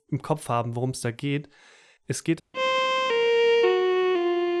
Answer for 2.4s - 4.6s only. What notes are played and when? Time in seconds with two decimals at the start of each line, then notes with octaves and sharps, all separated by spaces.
2.56 C5
3.10 A#4
3.63 F#4
4.16 F4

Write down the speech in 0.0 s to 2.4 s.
im Kopf haben, worum es da geht. Es geht